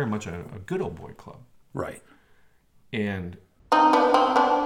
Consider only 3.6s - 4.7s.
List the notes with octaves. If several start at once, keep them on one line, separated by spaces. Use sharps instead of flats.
C4 D#4
B3 D4
C4
B3 D4